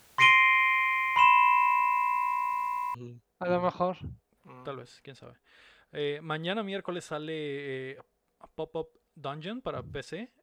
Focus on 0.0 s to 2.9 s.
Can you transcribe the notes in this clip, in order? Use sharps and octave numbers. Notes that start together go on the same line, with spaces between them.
C6 A#6 C7 D7 D#7 G7
B5 C6 E7